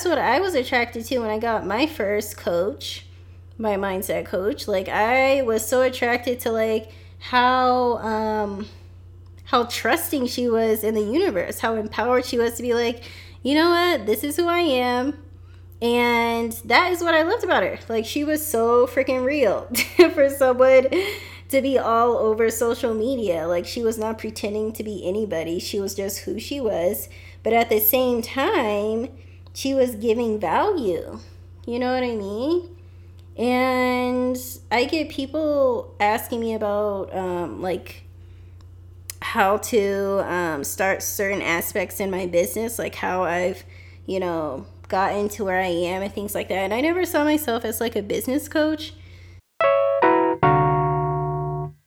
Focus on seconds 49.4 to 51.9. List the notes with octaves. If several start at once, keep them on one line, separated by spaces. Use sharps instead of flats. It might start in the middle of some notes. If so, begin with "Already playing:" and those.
C#5 E5
E4 F#4 B4 A#5
C2 D3 F#4 F5 A#5 C#6